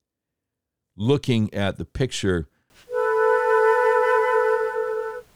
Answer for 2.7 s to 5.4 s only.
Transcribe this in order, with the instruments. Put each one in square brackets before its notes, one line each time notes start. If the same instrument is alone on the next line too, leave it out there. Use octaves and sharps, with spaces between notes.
[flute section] A4 B4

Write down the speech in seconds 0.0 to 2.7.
Looking at the picture